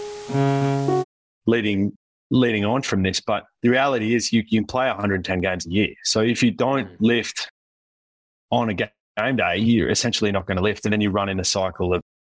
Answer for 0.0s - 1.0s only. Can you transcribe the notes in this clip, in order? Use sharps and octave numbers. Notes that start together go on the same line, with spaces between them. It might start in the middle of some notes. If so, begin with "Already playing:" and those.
Already playing: G#4
C#3
F#4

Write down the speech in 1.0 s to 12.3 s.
leading, leading on from this, but the reality is you, you can play 110 games a year. So if you don't mm. lift on a game day, you're essentially not going to lift. And then you run in a cycle of